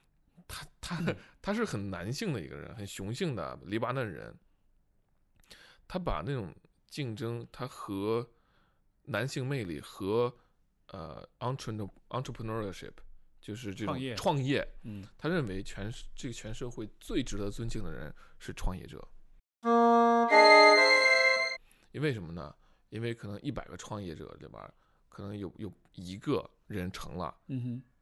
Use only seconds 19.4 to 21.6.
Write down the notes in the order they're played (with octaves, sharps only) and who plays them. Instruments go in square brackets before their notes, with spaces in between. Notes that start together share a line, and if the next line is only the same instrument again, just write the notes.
[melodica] A#3
[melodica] D4 G#4 D#5 [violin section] C7
[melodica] C5 E5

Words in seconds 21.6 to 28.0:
因为什么呢？因为可能一百个创业者里边，可能有有一个人成了，嗯哼，